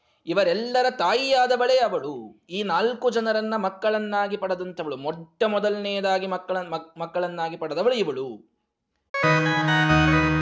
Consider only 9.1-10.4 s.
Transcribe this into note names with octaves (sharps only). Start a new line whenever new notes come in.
C#5
D#3 B4 D#5
G#5 B5
D#3
F#5 A#5
D#2 D#5 F#5
C#5
B4 D#5
D#3